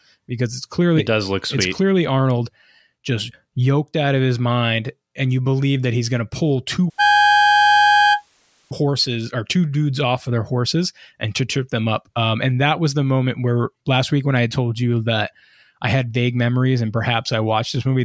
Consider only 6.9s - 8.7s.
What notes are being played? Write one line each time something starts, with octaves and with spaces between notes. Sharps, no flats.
G#5 G6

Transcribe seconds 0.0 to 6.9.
because it's clearly it does look sweet. it's clearly Arnold just yoked out of his mind, and you believe that he's going to pull two